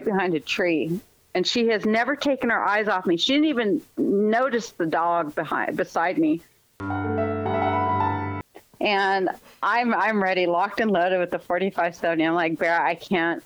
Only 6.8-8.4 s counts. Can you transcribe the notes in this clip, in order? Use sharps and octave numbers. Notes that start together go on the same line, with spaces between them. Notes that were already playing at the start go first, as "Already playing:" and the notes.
Already playing: G2
F#5
A3
E5
G2 F#5
E5
F#5
B5
G2 B5
A5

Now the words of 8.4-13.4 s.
And i'm i'm ready locked and loaded with the 45 70 i'm like bear i can't